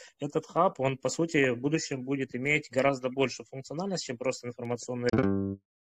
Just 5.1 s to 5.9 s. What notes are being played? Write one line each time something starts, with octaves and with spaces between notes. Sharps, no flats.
A2
C3
G2